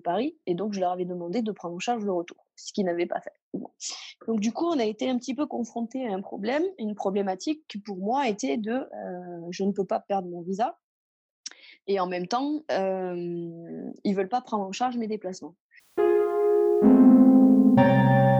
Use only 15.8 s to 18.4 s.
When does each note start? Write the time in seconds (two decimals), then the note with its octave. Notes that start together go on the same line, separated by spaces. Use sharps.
15.98 F4 G#4
16.82 G#3 A3 B3 C4
17.77 C3 G3 C#5 G5 A#5 A6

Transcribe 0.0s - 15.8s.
Paris, et donc je leur avais demandé de prendre en charge le retour, ce qu'ils n'avaient pas fait. Donc du coup, on a été un petit peu confronté à un problème, une problématique qui pour moi était de, euh, je ne peux pas perdre mon visa. Et en même temps, euh, ils veulent pas prendre en charge mes déplacements